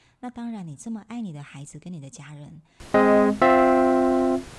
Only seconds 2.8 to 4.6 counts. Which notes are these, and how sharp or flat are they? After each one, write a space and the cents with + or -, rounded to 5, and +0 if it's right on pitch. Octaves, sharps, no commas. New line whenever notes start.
G#3 -5 C4 +0 D#5 +10
C4 +0 F4 +15 E5 +0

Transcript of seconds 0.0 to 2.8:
那当然，你这么爱你的孩子跟你的家人，